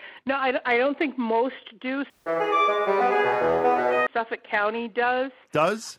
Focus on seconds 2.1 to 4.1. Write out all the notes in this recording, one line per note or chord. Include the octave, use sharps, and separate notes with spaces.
E3
G#4
D6
G#3
G3
B3
G#4
B2
E2
B3
B2
D#5